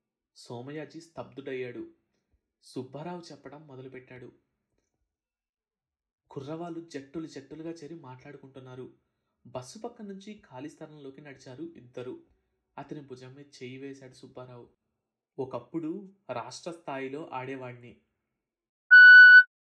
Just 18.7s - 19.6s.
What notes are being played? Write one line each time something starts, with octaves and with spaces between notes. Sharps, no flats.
F#6